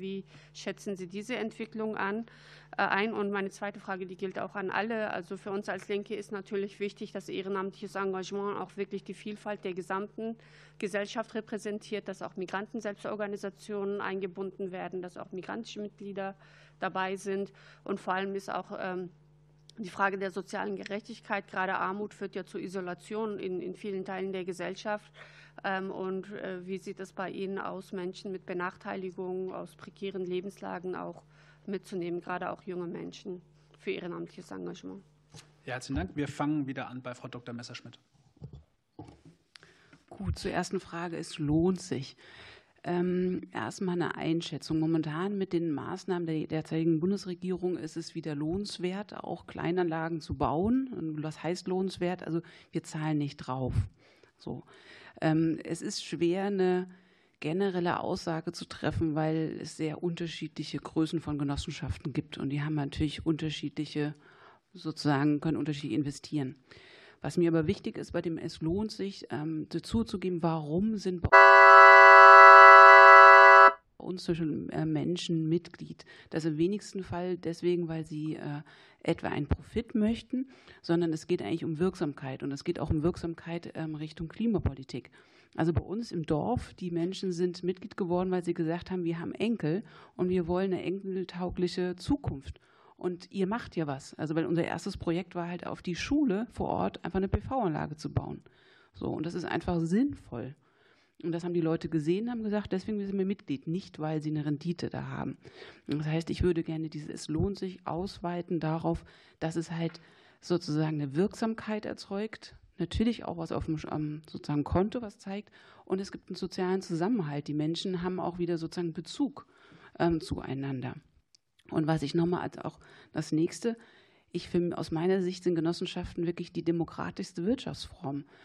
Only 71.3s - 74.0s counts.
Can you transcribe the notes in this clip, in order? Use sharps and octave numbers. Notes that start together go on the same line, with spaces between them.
G4 C#5 E5 B5 E6 F#6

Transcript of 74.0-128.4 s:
uns zwischen äh, Menschen Mitglied. Das im wenigsten Fall deswegen, weil sie äh, etwa einen Profit möchten, sondern es geht eigentlich um Wirksamkeit und es geht auch um Wirksamkeit ähm, Richtung Klimapolitik. Also bei uns im Dorf, die Menschen sind Mitglied geworden, weil sie gesagt haben, wir haben Enkel und wir wollen eine enkeltaugliche Zukunft. Und ihr macht ja was. Also weil unser erstes Projekt war halt auf die Schule vor Ort einfach eine PV-Anlage zu bauen. So, und das ist einfach sinnvoll. Und das haben die Leute gesehen, haben gesagt, deswegen sind wir Mitglied, nicht weil sie eine Rendite da haben. Das heißt, ich würde gerne dieses, es lohnt sich ausweiten darauf, dass es halt sozusagen eine Wirksamkeit erzeugt, natürlich auch was auf dem sozusagen Konto, was zeigt. Und es gibt einen sozialen Zusammenhalt. Die Menschen haben auch wieder sozusagen Bezug ähm, zueinander. Und was ich nochmal als auch das nächste, ich finde, aus meiner Sicht sind Genossenschaften wirklich die demokratischste Wirtschaftsform.